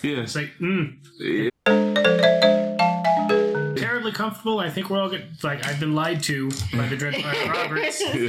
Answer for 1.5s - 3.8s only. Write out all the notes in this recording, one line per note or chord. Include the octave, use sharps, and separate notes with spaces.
G#3 D4 A4 C5
D5
F3 A4 C5
D5
C5 E5
G#3 D4 C5 E5
F3 F5 A5
E5 G#5
G#3 D4
G#4 B4
D3